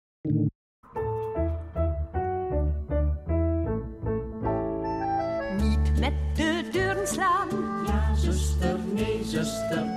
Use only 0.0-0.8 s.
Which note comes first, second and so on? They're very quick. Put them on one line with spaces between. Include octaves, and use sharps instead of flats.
D#3 D3 A2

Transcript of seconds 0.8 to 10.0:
Niet met de deuren slaan. Nee, zuster.